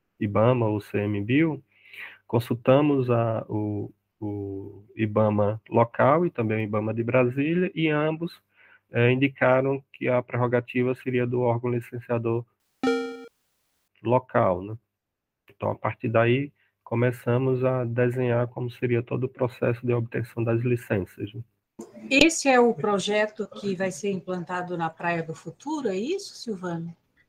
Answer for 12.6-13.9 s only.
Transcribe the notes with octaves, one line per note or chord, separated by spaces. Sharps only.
C4 A#4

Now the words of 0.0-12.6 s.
IBAMA ou o CMBio, consultamos a, o, o IBAMA local e também o IBAMA de Brasília, e ambos é, indicaram que a prerrogativa seria do órgão licenciador